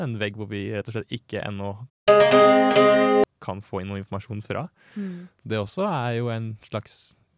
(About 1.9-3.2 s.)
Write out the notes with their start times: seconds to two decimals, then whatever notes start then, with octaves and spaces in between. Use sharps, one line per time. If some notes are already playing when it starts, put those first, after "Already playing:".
2.08 G#3
2.20 A#3
2.31 G#3 C4
2.71 A#3
2.75 G#3 C4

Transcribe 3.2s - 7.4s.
kan få inn noe informasjon fra. Mm. Det også er jo en slags,